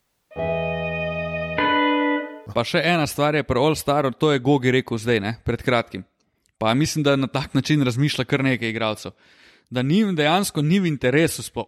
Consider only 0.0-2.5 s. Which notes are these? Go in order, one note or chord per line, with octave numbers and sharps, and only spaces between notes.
E2 D#5 E5
D4 A4 B4